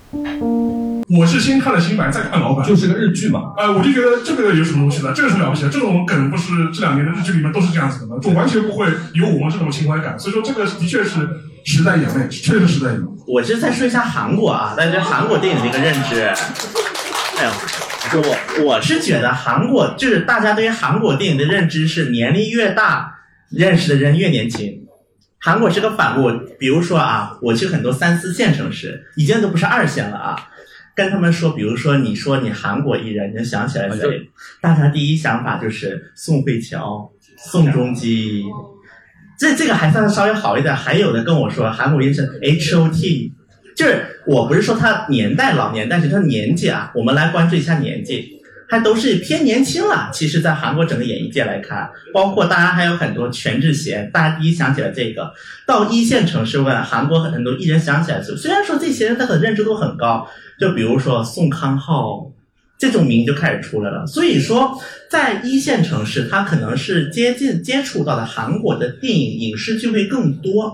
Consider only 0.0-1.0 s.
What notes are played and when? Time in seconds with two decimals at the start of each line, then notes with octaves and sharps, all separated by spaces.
0.13 D4
0.41 A#3
0.69 A#3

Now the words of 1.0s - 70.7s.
我是先看了新版，再看老版，就是个日剧嘛。呃，我就觉得这个有什么东西呢？这个是了不起的，这种梗不是这两年的日剧里面都是这样子的吗？就完全不会有我们这种情怀感。所以说，这个的确是时代眼泪，确实时代眼泪。我是再说一下韩国啊，大家对韩国电影的一个认知。哎呦，我我是觉得韩国就是大家对于韩国电影的认知是年龄越大，认识的人越年轻。韩国是个反物，比如说啊，我去很多三四线城市，已经都不是二线了啊。跟他们说，比如说你说你韩国艺人，你就想起来谁？大家第一想法就是宋慧乔、宋仲基，这这个还算稍微好一点。还有的跟我说韩国艺人 H O T，就是我不是说他年代老年，但是他年纪啊，我们来关注一下年纪，还都是偏年轻了。其实，在韩国整个演艺界来看，包括大家还有很多全智贤，大家第一想起来这个。到一线城市问韩国很多艺人想起来，虽然说这些人他的认知度很高。就比如说宋康昊、这种名就开始出来了。所以说，在一线城市，他可能是接近接触到的韩国的电影影视剧会更多。